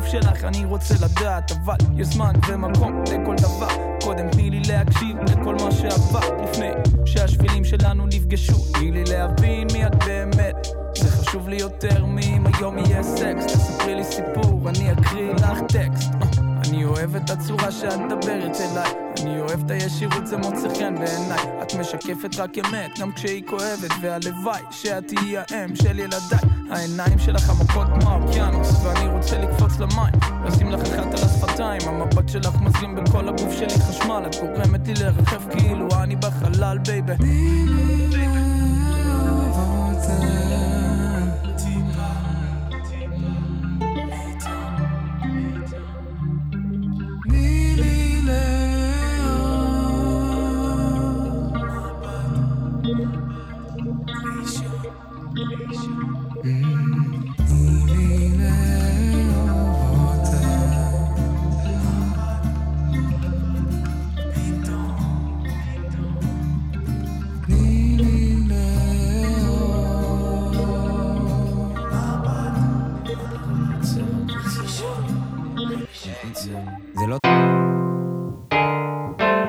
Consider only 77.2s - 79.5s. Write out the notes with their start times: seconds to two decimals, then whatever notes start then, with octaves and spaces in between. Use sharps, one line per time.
77.24 C3 F3 B4 C5 D#5 F#5
78.51 D3 G#4 A#4 D#5 G#5
79.19 G3 A3 C5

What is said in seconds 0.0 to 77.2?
שלך אני רוצה לדעת אבל יש זמן ומקום לכל דבר. קודם תני לי להקשיב לכל מה שעבר. לפני שהשבילים שלנו נפגשו. תני לי להבין מי את באמת. זה חשוב לי יותר מאם היום יהיה סקס. תספרי לי סיפור אני אקריא לך טקסט אני אוהב את הצורה שאת מדברת אליי. אני אוהב את הישירות זה מוצא חן בעיניי. את משקפת רק אמת גם כשהיא כואבת והלוואי שאת תהיי האם של ילדיי. העיניים שלך עמוקות כמו האוקיינוס ואני רוצה לקפוץ למים. לשים לך אחת על השפתיים המבט שלך מזרים בכל הגוף שלי. חשמל את גורמת לי לרחב כאילו אני בחלל בייבי לא